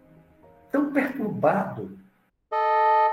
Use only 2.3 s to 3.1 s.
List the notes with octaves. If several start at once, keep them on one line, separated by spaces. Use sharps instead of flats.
A4 D#5